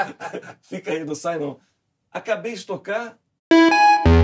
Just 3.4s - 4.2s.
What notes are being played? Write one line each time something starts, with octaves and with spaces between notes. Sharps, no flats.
E4
G#5
E2